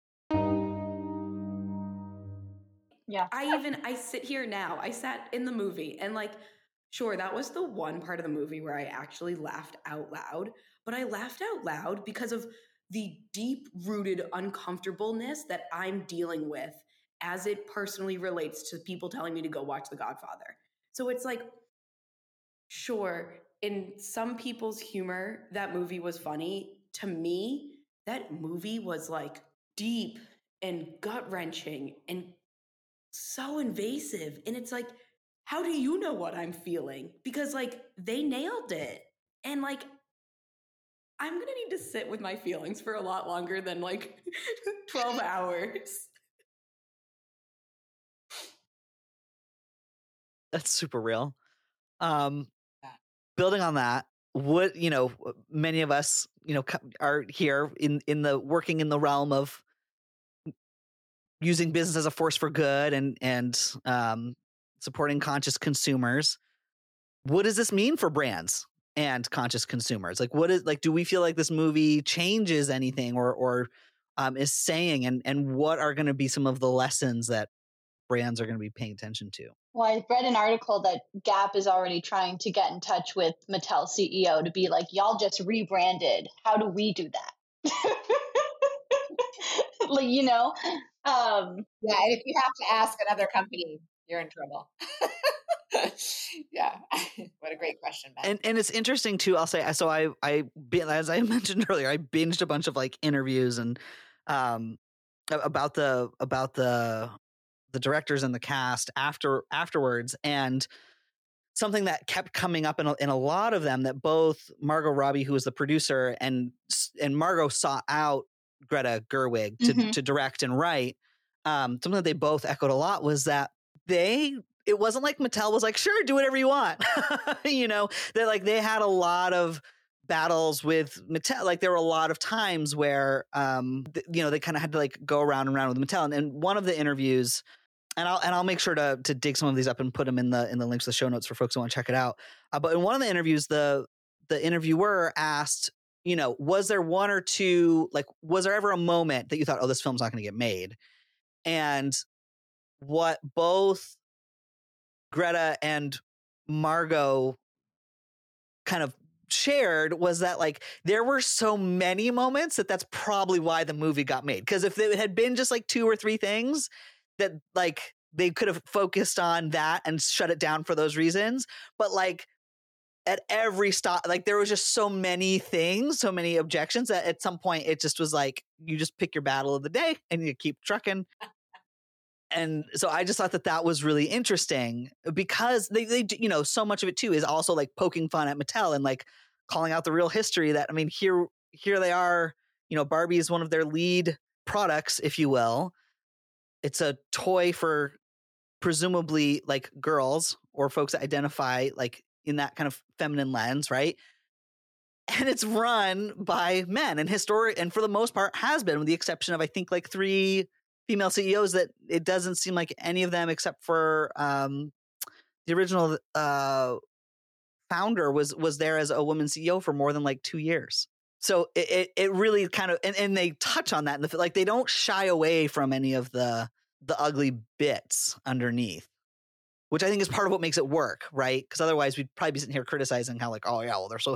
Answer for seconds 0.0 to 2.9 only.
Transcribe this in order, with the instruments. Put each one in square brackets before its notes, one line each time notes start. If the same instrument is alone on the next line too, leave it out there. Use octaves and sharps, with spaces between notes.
[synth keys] G2 D#4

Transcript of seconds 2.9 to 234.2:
yeah. I even I sit here now. I sat in the movie and like, sure, that was the one part of the movie where I actually laughed out loud. But I laughed out loud because of the deep rooted uncomfortableness that I'm dealing with as it personally relates to people telling me to go watch The Godfather. So it's like, sure, in some people's humor, that movie was funny. To me, that movie was like deep and gut wrenching and so invasive. And it's like, how do you know what I'm feeling? Because like they nailed it. And like, I'm gonna need to sit with my feelings for a lot longer than like 12 hours. That's super real. Um, building on that, what you know many of us you know are here in in the working in the realm of using business as a force for good and and um, supporting conscious consumers what does this mean for brands and conscious consumers like what is like do we feel like this movie changes anything or or um, is saying and and what are going to be some of the lessons that brands are going to be paying attention to well, I read an article that Gap is already trying to get in touch with Mattel CEO to be like, y'all just rebranded. How do we do that? like, you know? Um, yeah, and if you have to ask another company, you're in trouble. yeah, what a great question, Ben. And and it's interesting too. I'll say so. I I as I mentioned earlier, I binged a bunch of like interviews and um about the about the the directors and the cast after afterwards and something that kept coming up in a, in a lot of them that both Margot Robbie who was the producer and and Margot sought out Greta Gerwig to mm-hmm. to direct and write um, something that they both echoed a lot was that they it wasn't like Mattel was like sure do whatever you want you know that like they had a lot of battles with Mattel. Like there were a lot of times where, um, th- you know, they kind of had to like go around and around with Mattel. And, and, one of the interviews and I'll and I'll make sure to to dig some of these up and put them in the in the links to the show notes for folks who want to check it out. Uh, but in one of the interviews, the the interviewer asked, you know, was there one or two like was there ever a moment that you thought, oh, this film's not going to get made? And what both Greta and Margot kind of shared was that like there were so many moments that that's probably why the movie got made because if it had been just like two or three things that like they could have focused on that and shut it down for those reasons. But like at every stop like there was just so many things so many objections that at some point it just was like you just pick your battle of the day and you keep trucking and so i just thought that that was really interesting because they, they you know so much of it too is also like poking fun at mattel and like calling out the real history that i mean here here they are you know barbie is one of their lead products if you will it's a toy for presumably like girls or folks that identify like in that kind of feminine lens, right? And it's run by men and historic and for the most part has been with the exception of I think like three female CEOs that it doesn't seem like any of them except for um the original uh founder was was there as a woman CEO for more than like 2 years. So it it, it really kind of and, and they touch on that in the like they don't shy away from any of the the ugly bits underneath which I think is part of what makes it work, right? Because otherwise, we'd probably be sitting here criticizing how, like, oh yeah, well, they're so